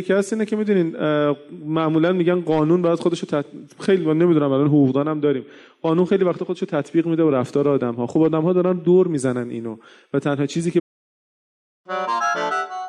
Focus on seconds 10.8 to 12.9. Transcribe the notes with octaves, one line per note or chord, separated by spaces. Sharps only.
F#3 G3 F#4
A#3 F4 A#4
F5 G#5 E6
F3 A3 D4
G4 E5 F#5
F#4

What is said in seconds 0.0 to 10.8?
که هست اینه که می‌دونین معمولا میگن قانون باید خودشو تط... خیلی من نمی‌دونم الان حقوقدان هم داریم. قانون خیلی وقت خودشو تطبیق میده و رفتار آدم ها خب آدم ها دارن دور می‌زنن اینو و تنها چیزی که